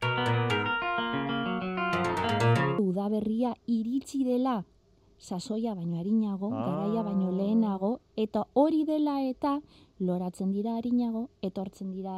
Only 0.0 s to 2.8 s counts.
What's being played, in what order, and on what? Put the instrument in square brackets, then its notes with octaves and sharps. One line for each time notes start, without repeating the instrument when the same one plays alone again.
[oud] B2 [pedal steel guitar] A#4
[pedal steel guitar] B3
[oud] A#2
[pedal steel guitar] B3
[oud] G#2 [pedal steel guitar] A#4
[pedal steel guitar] A#4
F4
A#3
C#3
A#3
F#3
F#3
F4
[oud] F#2 [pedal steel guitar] F3
[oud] F2 [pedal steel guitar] D#4
[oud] F#2
[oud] G#2 [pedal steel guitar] A#3
[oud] A#2 [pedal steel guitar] A#3
[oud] C#3 [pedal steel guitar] F3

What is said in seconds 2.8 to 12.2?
udaberria iritsi dela sasoia baino harinago, ah. garaia baino lehenago, eta hori dela eta loratzen dira harinago, etortzen dira